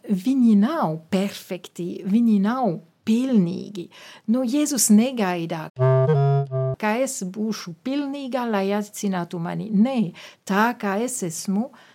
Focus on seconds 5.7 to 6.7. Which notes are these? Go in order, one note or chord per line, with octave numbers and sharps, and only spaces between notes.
C3
D#3
C#3
C3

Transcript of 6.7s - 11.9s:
ka es būšu pilnīga, lai aicinātu mani. Nē, tā kā es esmu,